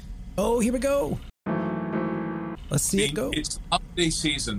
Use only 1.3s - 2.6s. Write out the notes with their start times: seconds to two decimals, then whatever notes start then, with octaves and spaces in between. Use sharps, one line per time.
1.46 G#1 F#2 E3 A3
1.93 G#1 F#2 E3 A3